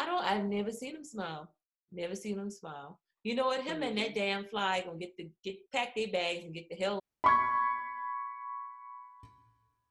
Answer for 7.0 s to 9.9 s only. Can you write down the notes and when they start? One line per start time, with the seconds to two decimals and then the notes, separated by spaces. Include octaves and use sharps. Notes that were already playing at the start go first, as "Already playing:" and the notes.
7.24 B5 C#6 G#6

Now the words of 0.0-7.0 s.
I don't. I've never seen him smile. Never seen him smile. You know what? Him mm-hmm. and that damn fly gonna get the get pack their bags and get the hell